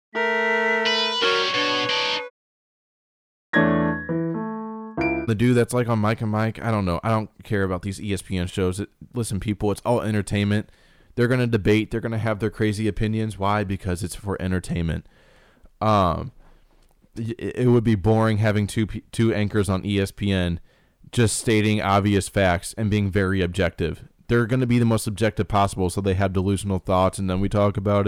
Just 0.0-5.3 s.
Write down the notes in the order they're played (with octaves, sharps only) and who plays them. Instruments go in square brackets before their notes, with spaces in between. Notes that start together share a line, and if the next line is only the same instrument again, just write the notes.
[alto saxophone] A3 [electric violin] A#4 [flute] B6
[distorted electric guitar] B4
[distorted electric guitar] F#3 G3 [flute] F#4 [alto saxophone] A#4 [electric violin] C#5
[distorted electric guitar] B2 [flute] D4 [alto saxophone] B4
[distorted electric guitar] D#4 D5 [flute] A5
[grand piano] E2 A3 D4 C#5 G#6 A#6
E3
A3
C#2 E4 D7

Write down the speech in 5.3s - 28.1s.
the dude that's like on Mike and Mike. I don't know. I don't care about these ESPN shows. It, listen, people, it's all entertainment. They're gonna debate. They're gonna have their crazy opinions. Why? Because it's for entertainment. Um, it, would be boring having two two anchors on ESPN just stating obvious facts and being very objective they're going to be the most objective possible. So they have delusional thoughts, and then we talk about